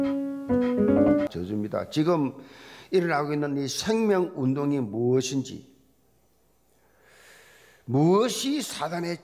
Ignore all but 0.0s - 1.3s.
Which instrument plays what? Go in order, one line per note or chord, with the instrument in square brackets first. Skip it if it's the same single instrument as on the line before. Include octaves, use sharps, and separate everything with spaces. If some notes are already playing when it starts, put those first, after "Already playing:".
Already playing: [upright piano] C#4
B3
G#3
C#4
D4
D4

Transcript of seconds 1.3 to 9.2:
저주입니다. 지금 일어나고 있는 이 생명 운동이 무엇인지, 무엇이 사단의